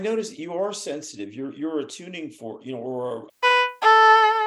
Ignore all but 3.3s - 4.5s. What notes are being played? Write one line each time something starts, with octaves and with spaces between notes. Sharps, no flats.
B4
A4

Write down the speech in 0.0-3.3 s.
notice you are sensitive. You're you're attuning for you know, or